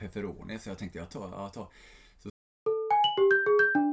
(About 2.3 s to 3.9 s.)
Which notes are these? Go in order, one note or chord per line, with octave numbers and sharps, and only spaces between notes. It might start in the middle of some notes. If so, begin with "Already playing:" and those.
A4
G#5
F#7
G4
G6
G#4
G6
D4